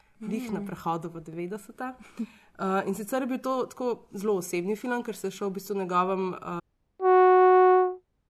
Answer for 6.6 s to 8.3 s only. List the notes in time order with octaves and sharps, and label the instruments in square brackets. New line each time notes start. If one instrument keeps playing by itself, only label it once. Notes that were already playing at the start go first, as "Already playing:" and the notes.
[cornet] F#4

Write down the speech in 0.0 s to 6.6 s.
lih na prehodu v 90. Uh, in sicer je bil to tako zelo osebni film, ker se je šel v bistvu njegovem uh,